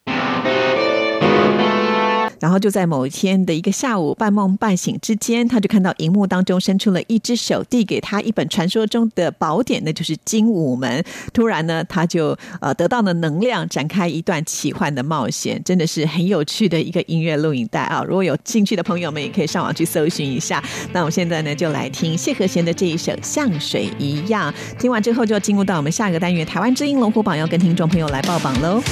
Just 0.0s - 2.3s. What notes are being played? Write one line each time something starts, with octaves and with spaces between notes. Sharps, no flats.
E2 C3
C3 D#4 F#4
A2 D5
C#2 D#3 G#3 B3 F4 F#4
A3 B3